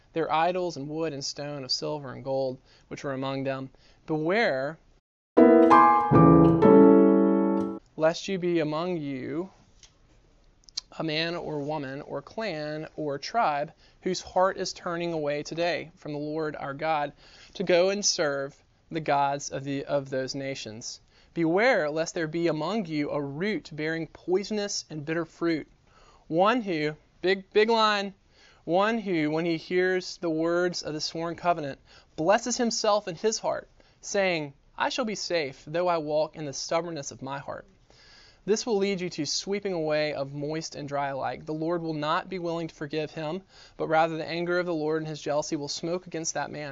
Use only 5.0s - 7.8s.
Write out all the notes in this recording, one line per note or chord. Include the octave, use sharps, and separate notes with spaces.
A#3 B3 E4 A#4 E5
G#5 B5 C6 D6 G6
D#1 C#3 E3 D6
G3 C#4 E4 A4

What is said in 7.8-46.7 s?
lest you be among you a man or woman or clan or tribe whose heart is turning away today from the Lord our God to go and serve the gods of, the, of those nations. Beware lest there be among you a root bearing poisonous and bitter fruit, one who, big, big line, one who, when he hears the words of the sworn covenant, blesses himself in his heart, saying, I shall be safe, though I walk in the stubbornness of my heart. This will lead you to sweeping away of moist and dry alike. The Lord will not be willing to forgive him, but rather the anger of the Lord and his jealousy will smoke against that man,